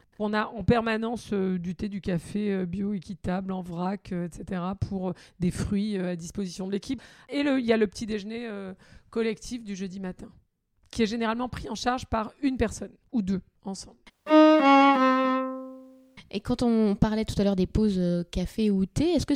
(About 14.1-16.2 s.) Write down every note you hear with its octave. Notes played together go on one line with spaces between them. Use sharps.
D#4
C#4
C4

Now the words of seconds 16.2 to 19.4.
Et quand on parlait tout à l'heure des pauses euh, café ou thé, est-ce que